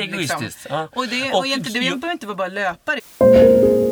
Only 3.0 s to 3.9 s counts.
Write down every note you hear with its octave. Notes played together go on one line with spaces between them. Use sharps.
A#2 G#3 C5
C5
A#4
G#4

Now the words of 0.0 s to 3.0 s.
Liksom. egoistiskt, ja. Och det, Och och egentligen, det jag- behöver inte vara bara löpare.